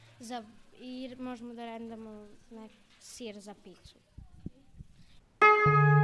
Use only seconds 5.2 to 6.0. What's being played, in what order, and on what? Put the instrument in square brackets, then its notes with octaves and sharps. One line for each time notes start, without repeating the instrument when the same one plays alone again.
[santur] G#4
[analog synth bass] D3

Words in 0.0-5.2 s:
za, i možemo da rendamo nek sir za picu.